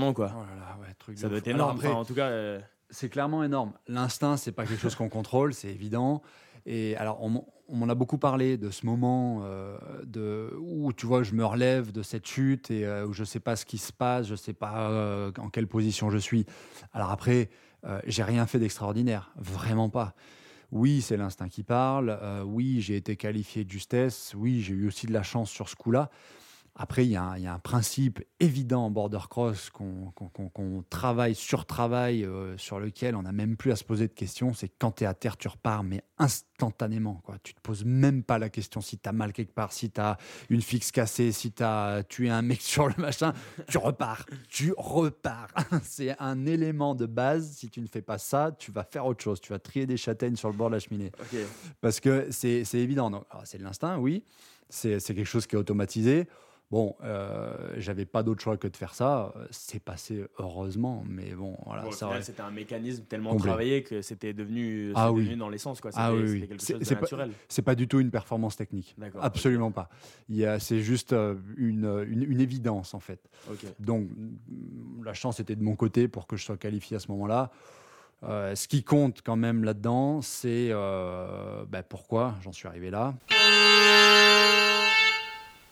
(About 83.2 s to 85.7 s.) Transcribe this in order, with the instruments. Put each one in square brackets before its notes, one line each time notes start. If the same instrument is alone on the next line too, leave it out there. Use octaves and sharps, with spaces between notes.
[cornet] G#3 [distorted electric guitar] A4 [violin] F6 G6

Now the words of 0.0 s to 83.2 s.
nom, quoi. Oh là là, ouais, truc ça doit être énorme. après, en tout cas. Euh, c'est clairement énorme. L'instinct, c'est pas quelque chose qu'on contrôle, c'est évident. Et alors, on, m'en a beaucoup parlé de ce moment euh, de, où, tu vois, je me relève de cette chute et euh, où je sais pas ce qui se passe, je sais pas euh, en quelle position je suis. Alors après, j'ai rien fait d'extraordinaire, vraiment pas. Oui, c'est l'instinct qui parle. oui, j'ai été qualifié de justesse. Oui, j'ai eu aussi de la chance sur ce coup-là. Après, il y, a un principe évident en border cross qu'on travaille, sur-travaille, euh, sur lequel on n'a même plus à se poser de questions. C'est quand tu es à terre, tu repars, mais instantanément. Quoi. Tu te poses même pas la question si tu as mal quelque part, si tu as une fixe cassée, si tu as tué un mec sur le machin. Tu repars. tu repars. C'est un élément de base. Si tu ne fais pas ça, tu vas faire autre chose. Tu vas trier des châtaignes sur le bord de la cheminée. Parce que c'est évident. C'est de l'instinct, oui. C'est quelque chose qui est automatisé. Bon, euh, j'avais pas d'autre choix que de faire ça. C'est passé heureusement, mais bon, voilà. Bon, c'était un mécanisme tellement travaillé que c'était devenu, ah devenu dans l'essence, quoi. Ah oui, quelque chose de naturel. C'est pas du tout une performance technique. Absolument pas. Il y a, c'est juste euh, une, une, une, évidence en fait. Donc, la chance était de mon côté pour que je sois qualifié à ce moment-là. Euh, ce qui compte quand même là-dedans, c'est euh, bah, pourquoi j'en suis arrivé là.